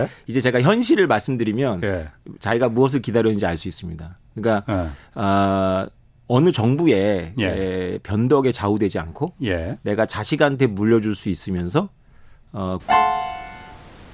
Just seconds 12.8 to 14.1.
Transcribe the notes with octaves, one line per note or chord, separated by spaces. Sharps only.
F5 F#5 A5 C6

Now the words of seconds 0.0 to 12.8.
예. 이제 제가 현실을 말씀드리면 예. 자기가 무엇을 기다렸는지 알수 있습니다. 그러니까, 예. 아, 어느 정부에 예. 변덕에 좌우되지 않고 예. 내가 자식한테 물려줄 수 있으면서 어,